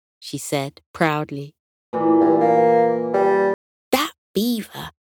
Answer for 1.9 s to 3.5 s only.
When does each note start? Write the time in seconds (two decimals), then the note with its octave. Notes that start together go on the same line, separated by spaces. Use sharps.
1.93 A#2 E3 D5
2.21 G2
2.40 A#3
3.14 G3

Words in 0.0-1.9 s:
she said proudly.